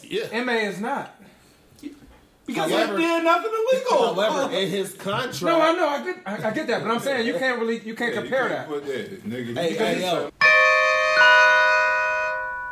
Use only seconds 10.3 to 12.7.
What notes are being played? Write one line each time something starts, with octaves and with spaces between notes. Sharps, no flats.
C5 D#5 C#6 A6 D7
B5 F#6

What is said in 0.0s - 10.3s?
Yeah. MA is not. because However- he did nothing illegal. However, in his contract, No, I know, I get I, I get that, but I'm saying you can't really you can't Yeah, compare you that. can't put that, nigga. Hey, You hey, can't yo.